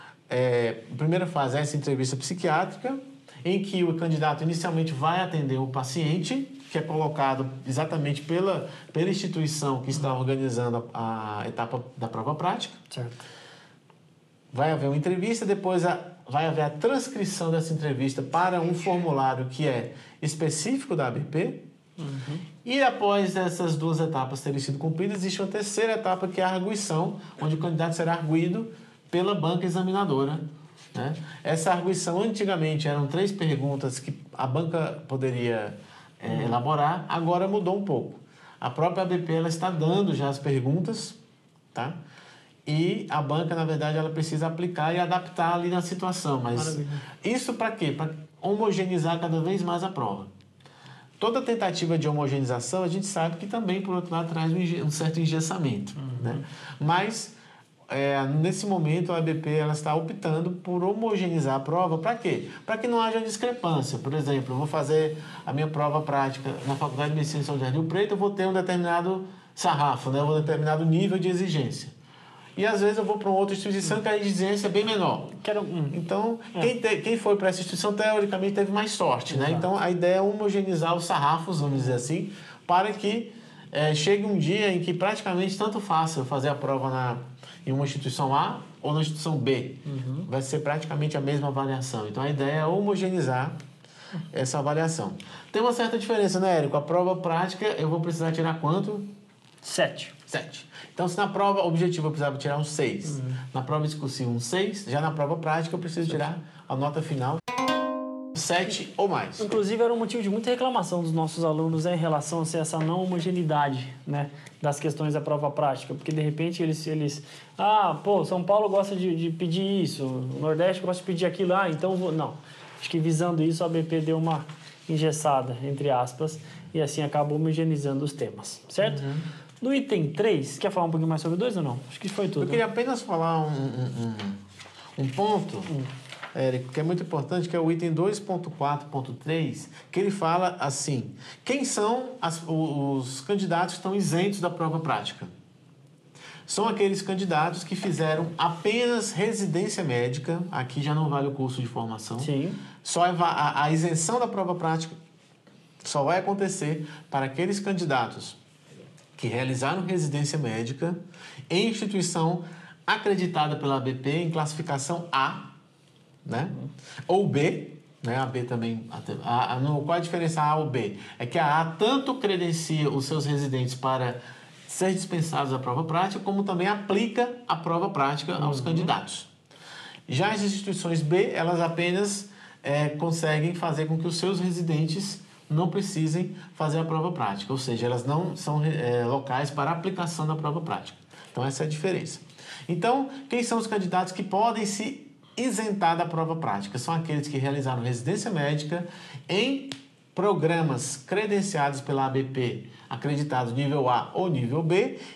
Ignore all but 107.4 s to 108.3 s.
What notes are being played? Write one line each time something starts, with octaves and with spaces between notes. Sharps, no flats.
B3
C4
D#4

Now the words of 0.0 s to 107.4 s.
é, primeira fase, essa entrevista psiquiátrica, em que o candidato inicialmente vai atender o paciente, que é colocado exatamente pela, pela instituição que está organizando a, a etapa da prova prática. Certo. Vai haver uma entrevista, depois a, vai haver a transcrição dessa entrevista para um formulário que é específico da ABP. Uhum. E após essas duas etapas terem sido cumpridas, existe uma terceira etapa que é a arguição, onde o candidato será arguído pela banca examinadora. Né? Essa arguição, antigamente, eram três perguntas que a banca poderia é, elaborar, agora mudou um pouco. A própria ABP ela está dando já as perguntas, tá? E a banca, na verdade, ela precisa aplicar e adaptar ali na situação. Mas Maravilha. isso para quê? Para homogeneizar cada vez mais a prova. Toda tentativa de homogeneização, a gente sabe que também, por outro lado, traz um certo engessamento. Uhum. Né? Mas é, nesse momento a ABP ela está optando por homogeneizar a prova para quê? Para que não haja discrepância. Por exemplo, eu vou fazer a minha prova prática na Faculdade de Medicina de São José do Rio Preto, eu vou ter um determinado sarrafo, né? um determinado nível de exigência. E às vezes eu vou para uma outra instituição que a exigência é bem menor. Quero, hum. Então, é. quem, te, quem foi para essa instituição, teoricamente, teve mais sorte. Né? Então, a ideia é homogeneizar os sarrafos, vamos dizer assim, para que é, chegue um dia em que praticamente tanto faça fazer a prova na em uma instituição A ou na instituição B. Uhum. Vai ser praticamente a mesma avaliação. Então a ideia é homogeneizar essa avaliação. Tem uma certa diferença, né, Érico? A prova prática eu vou precisar tirar quanto? Sete. Sete. Então, se na prova objetiva eu precisava tirar um 6, uhum. na prova discursiva um 6, já na prova prática eu preciso tirar a nota final